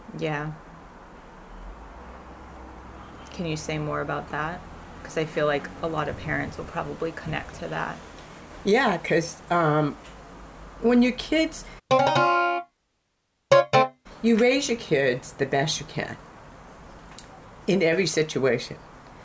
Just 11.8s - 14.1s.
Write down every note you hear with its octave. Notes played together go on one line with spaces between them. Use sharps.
C4
C#4
D#4
C#4 F4
C#4 F4
A3 C4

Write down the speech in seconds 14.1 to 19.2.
you raise your kids the best you can in every situation.